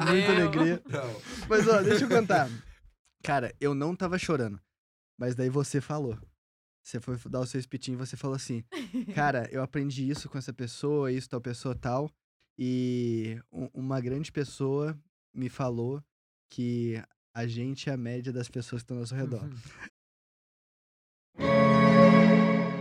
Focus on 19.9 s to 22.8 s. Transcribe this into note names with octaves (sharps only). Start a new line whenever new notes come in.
C#3 F3 A3 C#5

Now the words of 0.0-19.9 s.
muita alegria. Não. Mas, ó, deixa eu contar. Cara, eu não tava chorando. Mas daí você falou. Você foi dar o seu speech e você falou assim: Cara, eu aprendi isso com essa pessoa, isso, tal pessoa, tal. E um- uma grande pessoa me falou que a gente é a média das pessoas que estão ao nosso redor.